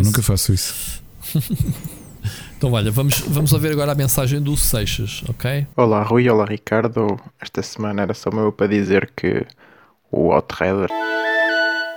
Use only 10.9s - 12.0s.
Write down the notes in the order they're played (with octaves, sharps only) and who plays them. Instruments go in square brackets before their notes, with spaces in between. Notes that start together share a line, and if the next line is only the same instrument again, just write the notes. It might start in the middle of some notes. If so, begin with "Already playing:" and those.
Already playing: [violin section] E4 A4 E5 A5
[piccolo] F#6
A6
F#6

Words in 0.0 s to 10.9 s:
nunca faço isso. Então, olha, vamos, vamos ouvir agora a mensagem do Seixas, ok? Olá Rui, olá Ricardo. Esta semana era só meu para dizer que o Outrider